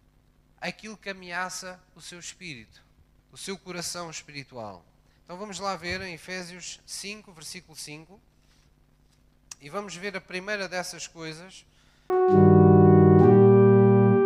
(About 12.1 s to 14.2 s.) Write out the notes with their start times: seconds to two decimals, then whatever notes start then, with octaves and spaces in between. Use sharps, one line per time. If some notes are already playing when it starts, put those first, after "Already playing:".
Already playing: F#4
12.30 G2 D#3 G3
13.21 A#2 G3 G4